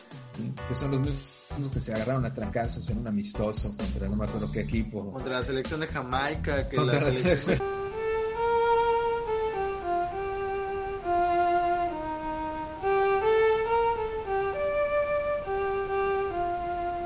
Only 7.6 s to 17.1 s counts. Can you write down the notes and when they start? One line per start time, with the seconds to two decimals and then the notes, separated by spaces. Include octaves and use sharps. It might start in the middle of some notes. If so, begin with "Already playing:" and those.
Already playing: G4
7.94 A4
8.37 A#4
9.27 A4
9.56 G4
9.84 F4
10.14 G4
11.03 F4
11.91 D#4
12.80 G4
13.24 A4
13.68 A#4
13.98 A4
14.28 G4
14.56 D5
15.45 G4
15.89 G4
16.34 F4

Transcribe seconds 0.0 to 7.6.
¿sí? que son los mismos que se agarraron a trancazos en un amistoso contra no me acuerdo qué equipo. Contra la selección de Jamaica, que Contra la selección de.